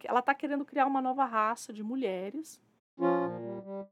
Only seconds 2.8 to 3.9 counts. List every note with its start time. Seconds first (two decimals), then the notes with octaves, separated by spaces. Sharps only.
3.00 F3 C#4 F4
3.21 A#2
3.42 G3
3.63 G3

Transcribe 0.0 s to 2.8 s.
Ela tá querendo criar uma nova raça de mulheres.